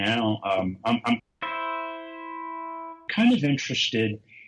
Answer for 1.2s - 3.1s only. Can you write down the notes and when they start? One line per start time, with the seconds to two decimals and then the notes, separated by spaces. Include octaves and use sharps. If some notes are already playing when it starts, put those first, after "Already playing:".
1.42 E4 C5 E5